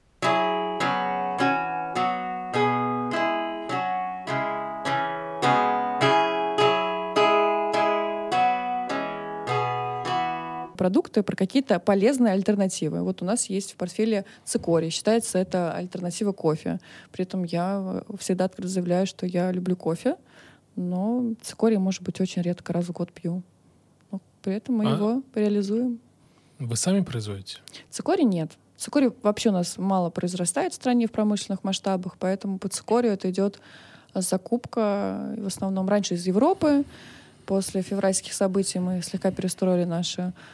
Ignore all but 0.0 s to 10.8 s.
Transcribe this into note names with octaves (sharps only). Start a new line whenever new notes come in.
F#3 E4 G#4
C#3 F#3 B3 F#4
E3 C#4 F#4
F#3 B3 F#4
B2 B3 G#4
G#3 E4 G#4
F#3 C#4 F#4
C#3 G#3 E4
C#3 E3 C#4
C#3 G#3 B3 F#4
C#3 F#3 E4 G#4
F#3 E4 G#4
G#3 E4 G#4
G#3 E4 G#4
F#3 B3 F#4
E3 G#3 C#4
B2 B3 G#4
E3 B3 F#4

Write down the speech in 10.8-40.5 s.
продукты про какие-то полезные альтернативы. Вот у нас есть в портфеле цикорий, считается это альтернатива кофе. При этом я э, всегда открыто заявляю, что я люблю кофе, но цикорий, может быть, очень редко раз в год пью. Но при этом мы а его реализуем. Вы сами производите? Цикорий нет. Цикорий вообще у нас мало произрастает в стране в промышленных масштабах, поэтому по цикорию это идет закупка в основном раньше из Европы. После февральских событий мы слегка перестроили наши